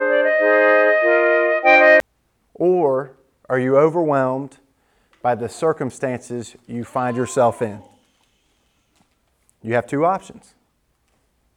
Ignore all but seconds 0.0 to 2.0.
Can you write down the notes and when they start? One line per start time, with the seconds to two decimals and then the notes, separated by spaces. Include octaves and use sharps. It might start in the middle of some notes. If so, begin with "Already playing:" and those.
Already playing: D4 G#4 C5
0.09 D5
0.24 D#5
0.39 D#4 G#4 C5
1.01 F4 A#4
1.63 D4 F4 C5 D#5 G5
1.79 D#5